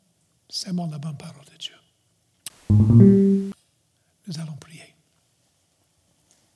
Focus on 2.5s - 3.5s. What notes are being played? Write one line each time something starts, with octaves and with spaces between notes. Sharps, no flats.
G#2
A2
A#2
G3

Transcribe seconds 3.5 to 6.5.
Nous allons prier.